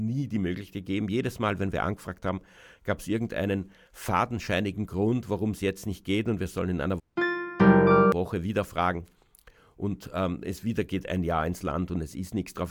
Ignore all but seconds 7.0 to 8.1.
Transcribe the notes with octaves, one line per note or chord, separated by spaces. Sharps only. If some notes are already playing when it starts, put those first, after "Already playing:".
F4 A6
F#1 G3 G4 A#4
D6 F6